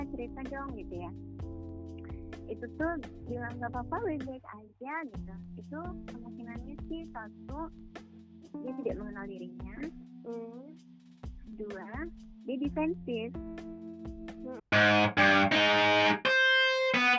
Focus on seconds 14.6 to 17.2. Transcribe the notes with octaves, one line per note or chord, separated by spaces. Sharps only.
G#2
G2
G#3 D#4
C5
B3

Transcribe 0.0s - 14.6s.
Cerita dong gitu ya. Itu tuh bilang gak apa-apa baik-baik aja gitu. Itu kemungkinannya sih satu dia tidak mengenal dirinya. Mm. dua dia defensif.